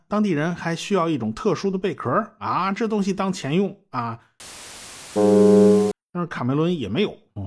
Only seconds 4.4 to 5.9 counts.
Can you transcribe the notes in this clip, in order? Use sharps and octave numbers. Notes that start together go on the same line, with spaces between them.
G#2 G3